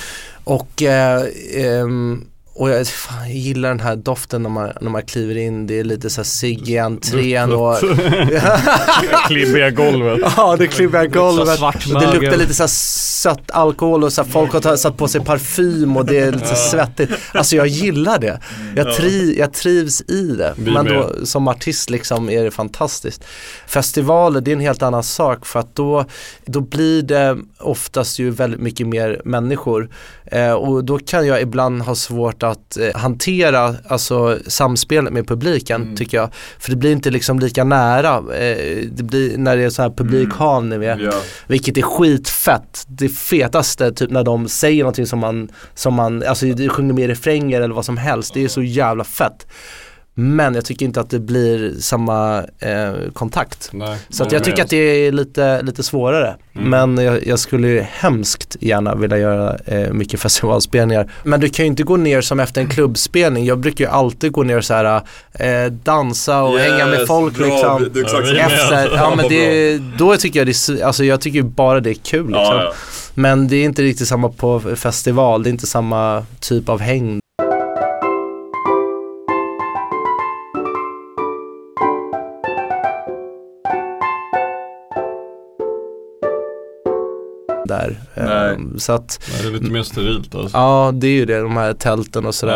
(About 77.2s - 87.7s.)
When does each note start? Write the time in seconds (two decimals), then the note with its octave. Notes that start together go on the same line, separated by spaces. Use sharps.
77.39 E4 G4 C5 E5
77.51 F#5
77.60 E5
77.76 E5
77.81 D5 F#5
78.02 E4 G4 C5 C6 E6
78.54 C6
78.66 E4 G4 C5 B5 D6
79.28 E4 G4 C5 A5 C6
79.59 A5 C6
79.75 G5 B5
79.92 D4 F#4 A4 C6
80.05 B5
80.19 A5 C6
80.54 D4 F#4 A4 E6
80.65 D6
80.75 C6 E6
81.18 D4 F#4 A4 B5 D6
81.77 C6
81.81 D4 F#4 A4 G5 B5
82.13 E5 G5
82.44 F#4 C5 A5
82.57 G5
82.70 F#5
82.84 E5 G5
83.07 F#4 C5
83.65 G5
83.70 F#4 C5 F#5 A5
84.01 A5 C6
84.33 F#4 C5 F#5 A5
84.91 A5
84.96 F#4 A4 C5 E5 G5
85.59 F#4 A4 C5
86.22 F#4 A4 C5 D5
86.86 F#4 A4 C5
87.49 F#4 E5